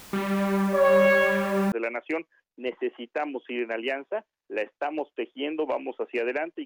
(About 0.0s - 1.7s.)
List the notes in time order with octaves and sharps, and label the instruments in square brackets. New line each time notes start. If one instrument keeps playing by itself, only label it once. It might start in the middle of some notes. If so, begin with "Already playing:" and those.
[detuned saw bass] G3
[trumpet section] C#5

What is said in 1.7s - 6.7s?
de la nación. Necesitamos ir en alianza, la estamos tejiendo, vamos hacia adelante y